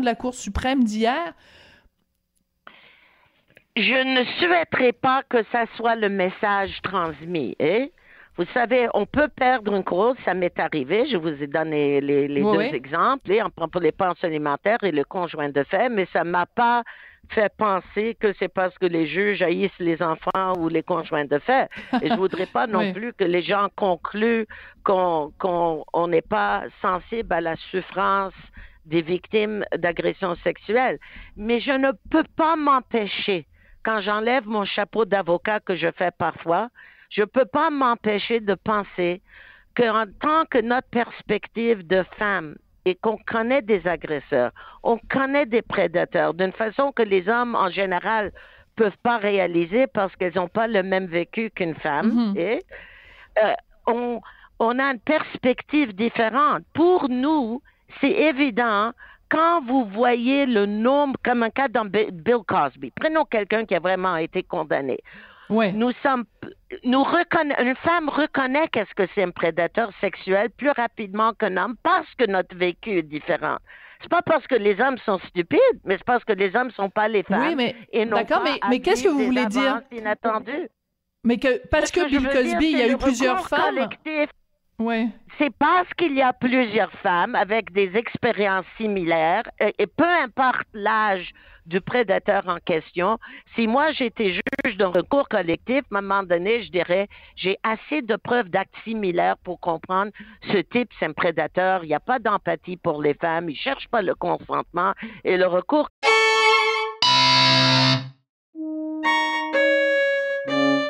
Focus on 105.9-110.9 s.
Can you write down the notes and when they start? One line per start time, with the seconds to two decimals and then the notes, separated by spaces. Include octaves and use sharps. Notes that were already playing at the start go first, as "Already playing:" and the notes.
106.03 A4 C#6
107.03 C3 B5
108.57 D#4
109.03 A#5 C#6
109.53 C#5
110.48 C#3 C#4 D5